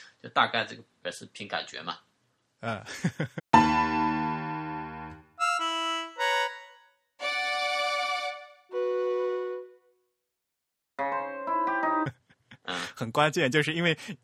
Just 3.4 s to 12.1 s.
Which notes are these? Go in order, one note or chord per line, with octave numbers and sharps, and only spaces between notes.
D#2 A5 B5
F5 E6
E4
B4 C#5 A#5
D5 F#5 D6
F#4 B4
C#3
C5
E4
G4
D#4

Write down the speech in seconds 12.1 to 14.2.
嗯很关键，就是因为